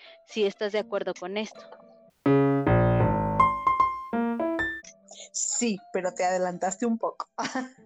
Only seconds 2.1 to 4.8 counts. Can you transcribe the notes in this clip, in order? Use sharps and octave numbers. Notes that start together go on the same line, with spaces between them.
C#3
A#1
G#1
C6
C6
C6
A#3
E4
A6